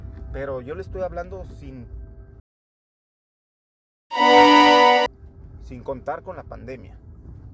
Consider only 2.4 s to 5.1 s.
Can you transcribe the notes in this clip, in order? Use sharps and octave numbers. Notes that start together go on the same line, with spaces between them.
B3 D4 F#5 A#5 B5